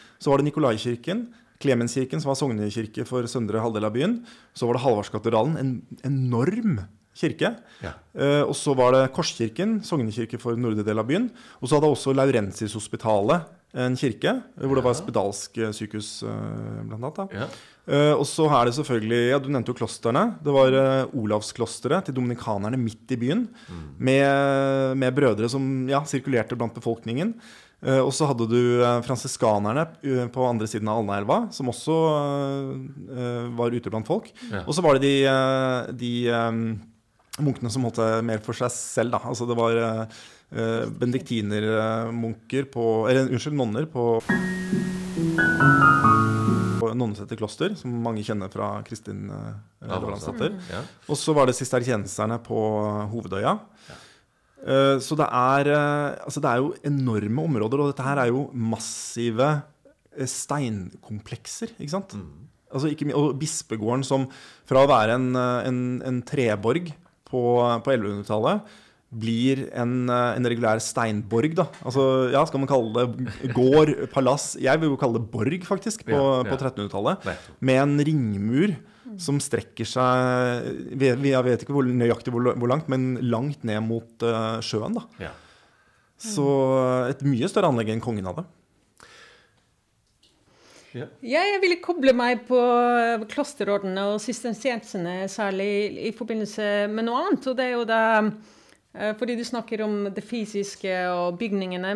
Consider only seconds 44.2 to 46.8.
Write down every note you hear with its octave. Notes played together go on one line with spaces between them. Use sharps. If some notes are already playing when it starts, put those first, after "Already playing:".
F#3 G#6 A#6
F#3
E3
F#6 G#6
C#3 E6 F#6
D#6 F6
A2 C#6 D#6
F#3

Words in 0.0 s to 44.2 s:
Så var det Nikolaikirken. Klemenskirken, som var sognekirke for søndre halvdel av byen. Så var det Halvardskatedralen, en enorm kirke. Ja. Og så var det Korskirken, sognekirke for nordre del av byen. Og så hadde også Laurentiushospitalet en kirke, hvor det var spedalsk sykehus, blant annet. Da. Ja. Uh, og så er det selvfølgelig ja, Du nevnte jo klostrene. Det var uh, Olavsklosteret til dominikanerne midt i byen. Mm. Med, med, brødre som ja, sirkulerte blant befolkningen. Uh, og så hadde du uh, fransiskanerne på andre siden av Alnaelva, som også var ute blant folk. Ja. Og så var det de, de um, munkene som holdt seg mer for seg selv. Da. Altså det var eh, benediktinermunker på Eller unnskyld, nonner på